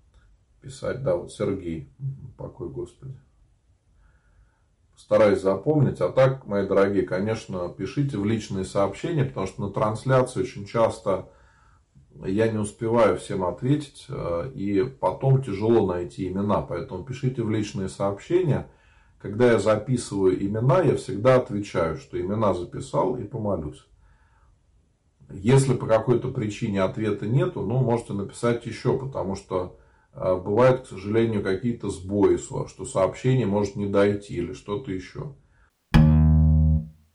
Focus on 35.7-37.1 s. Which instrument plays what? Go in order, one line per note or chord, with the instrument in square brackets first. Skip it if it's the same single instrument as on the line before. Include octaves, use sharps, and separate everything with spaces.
[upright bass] D#2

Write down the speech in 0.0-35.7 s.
писать, да, вот Сергей, покой Господи. Стараюсь запомнить. А так, мои дорогие, конечно, пишите в личные сообщения, потому что на трансляции очень часто я не успеваю всем ответить, э, и потом тяжело найти имена. Поэтому пишите в личные сообщения– когда я записываю имена, я всегда отвечаю, что имена записал и помолюсь. Если по какой-то причине ответа нету, ну, можете написать еще, потому что э, бывают, к сожалению, какие-то сбои, что сообщение может не дойти или что-то еще.